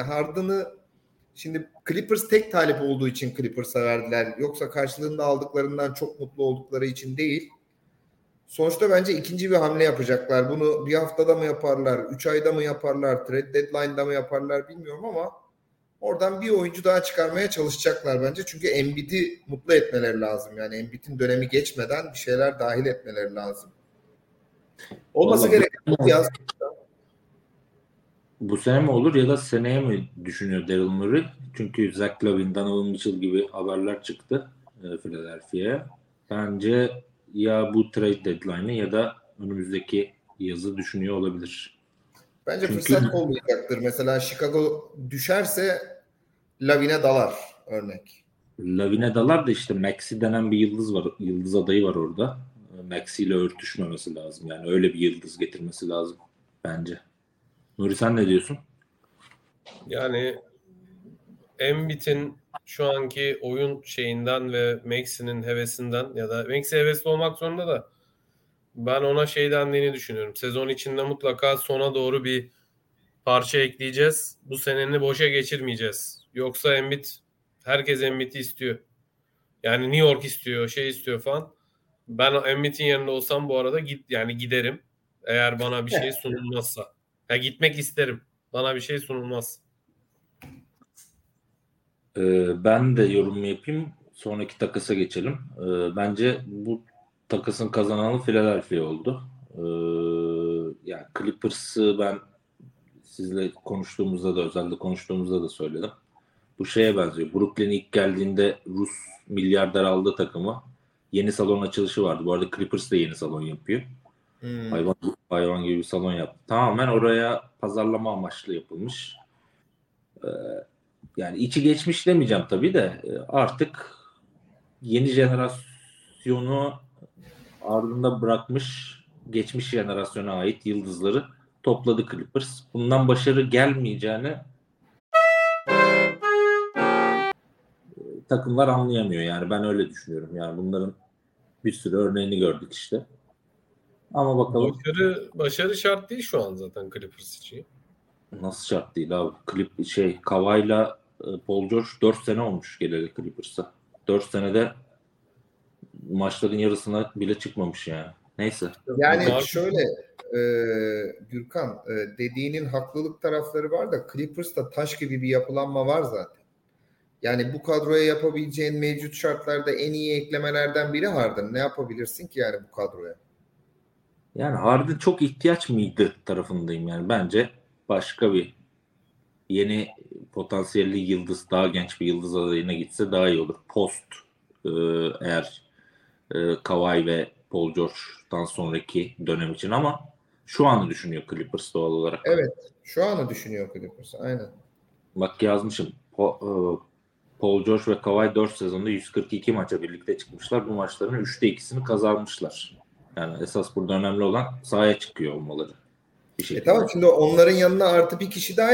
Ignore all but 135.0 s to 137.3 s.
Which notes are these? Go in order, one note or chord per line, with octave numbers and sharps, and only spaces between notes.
E5
C#3 E3 G3 C5
G#4
C#3 F3 A#3 C#4 G4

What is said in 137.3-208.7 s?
e, takımlar anlayamıyor. Yani ben öyle düşünüyorum. Yani bunların bir sürü örneğini gördük işte. Ama bakalım Başarı, başarı şart değil şu an zaten Clippers için. Nasıl şart değil abi? Klip şey Kavay'la e, Paul George 4 sene olmuş geleli Clippers'a. 4 senede maçların yarısına bile çıkmamış yani. Neyse. Yani Bunlar- şöyle e, Gürkan e, dediğinin haklılık tarafları var da Clippers'ta taş gibi bir yapılanma var zaten. Yani bu kadroya yapabileceğin mevcut şartlarda en iyi eklemelerden biri Harden. Ne yapabilirsin ki yani bu kadroya? Yani Harden çok ihtiyaç mıydı tarafındayım yani. Bence başka bir yeni potansiyelli yıldız, daha genç bir yıldız adayına gitse daha iyi olur. Post e, eğer e, Kawhi ve Paul George'dan sonraki dönem için ama şu anı düşünüyor Clippers doğal olarak. Evet. Şu anı düşünüyor Clippers. Aynen. Bak yazmışım. Po- e, Paul George ve Kawhi 4 sezonda 142 maça birlikte çıkmışlar. Bu maçların 3'te 2'sini kazanmışlar. Yani esas burada önemli olan sahaya çıkıyor olmaları. Bir E şekilde. tamam şimdi onların yanına artı bir kişi daha